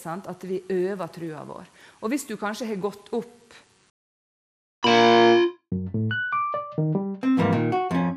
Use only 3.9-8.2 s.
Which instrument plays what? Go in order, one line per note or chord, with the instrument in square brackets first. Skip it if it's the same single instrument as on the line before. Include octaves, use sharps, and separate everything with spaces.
[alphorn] A#2 [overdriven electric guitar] F4 B5
[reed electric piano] F#2
A2
F#6
D6
D5
D#3
G3
[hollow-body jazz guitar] C4
F2 G#2 E3 G3 A#3
A#2 D#3
F#4
F2 C#4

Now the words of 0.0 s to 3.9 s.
Sant? At vi øver trua vår. Og hvis du kanskje har gått opp